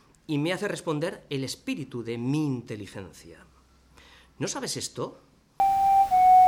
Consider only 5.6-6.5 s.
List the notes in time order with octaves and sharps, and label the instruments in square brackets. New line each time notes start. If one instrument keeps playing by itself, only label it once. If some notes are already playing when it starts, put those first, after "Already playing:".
Already playing: [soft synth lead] G5
F#5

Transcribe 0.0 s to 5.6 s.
y me hace responder el espíritu de mi inteligencia. ¿No sabes esto?